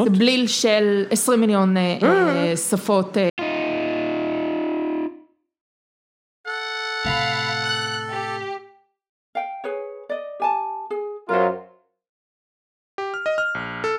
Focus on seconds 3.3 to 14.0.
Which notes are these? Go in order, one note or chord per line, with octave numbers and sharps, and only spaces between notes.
D#4 F4
A4 F#5
A2 C3 F5 B5
F#6
G4
F5 G5
G#4 B4 C#5
D5 D#5
G4 G#5 A5
G#4
F#2 F#3 F4 A#4 C5
G4
F6
D#5
F6
A#1
A4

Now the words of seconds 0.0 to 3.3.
זה בליל של 20 מיליון אה, אה, שפות